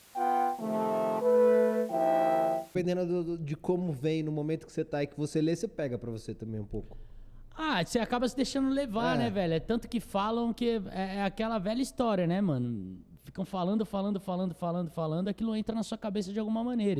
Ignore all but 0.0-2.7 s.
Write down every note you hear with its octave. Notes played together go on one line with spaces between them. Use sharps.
B3 F4 F#5 G5
C3 D#3 F3 A3
A3 B4
D#2 D#3 F3 E4 E5 G5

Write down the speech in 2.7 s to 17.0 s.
dependendo do- de como vem, no momento que você tá e que você lê, você pega pra você também um pouco. Ah, você acaba se deixando levar, É. né, velho? É tanto que falam que é, é aquela velha história, né, mano? Ficam falando, falando, falando, falando, falando, aquilo entra na sua cabeça de alguma maneira.